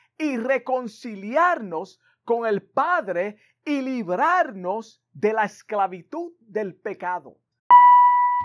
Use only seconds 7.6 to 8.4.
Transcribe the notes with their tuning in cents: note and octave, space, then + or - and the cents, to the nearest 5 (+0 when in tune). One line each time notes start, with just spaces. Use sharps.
B5 -10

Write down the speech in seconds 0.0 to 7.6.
y reconciliarnos con el Padre y librarnos de la esclavitud del pecado.